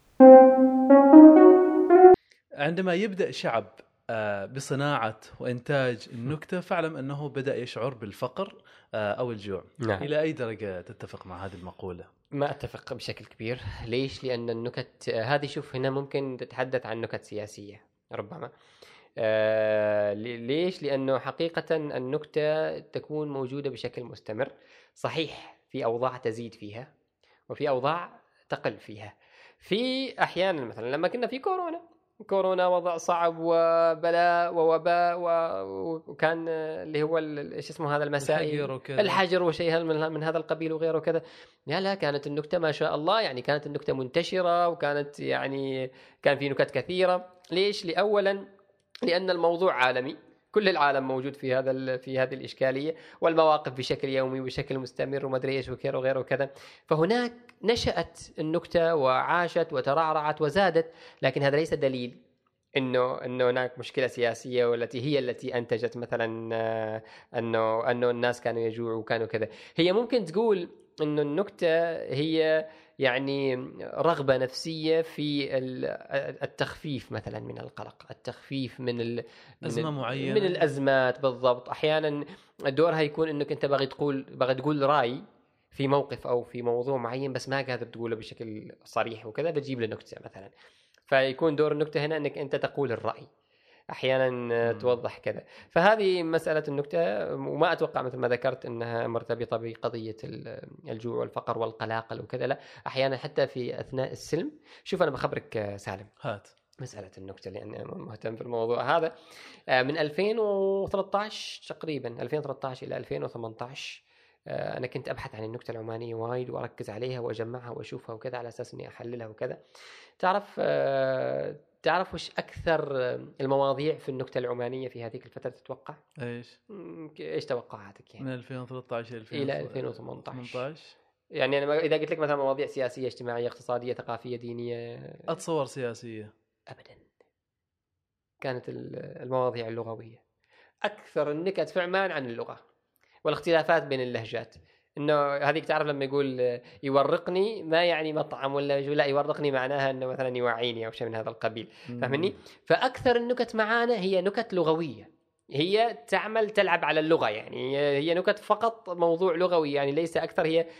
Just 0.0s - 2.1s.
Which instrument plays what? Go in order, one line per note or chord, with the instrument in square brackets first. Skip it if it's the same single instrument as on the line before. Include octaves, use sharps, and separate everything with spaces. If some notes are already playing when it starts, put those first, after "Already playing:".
[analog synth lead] C4
C#4
D#4
F#4
F4
F#4